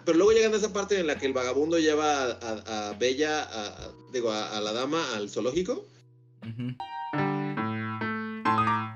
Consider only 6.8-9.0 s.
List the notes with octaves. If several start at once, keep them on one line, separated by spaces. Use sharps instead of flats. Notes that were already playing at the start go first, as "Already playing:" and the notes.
Already playing: G5 A#5
D3 G3
A2
A3
A2 A5 C6
D#6
A#5 D6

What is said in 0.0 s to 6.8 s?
Pero luego llegan a esa parte en la que el vagabundo lleva a, a- a Bella, a, digo, a, la dama al zoológico Ujú.